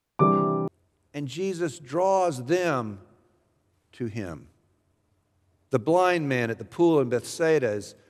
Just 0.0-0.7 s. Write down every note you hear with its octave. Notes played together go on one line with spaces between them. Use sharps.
C3 E3 G3 D4 D6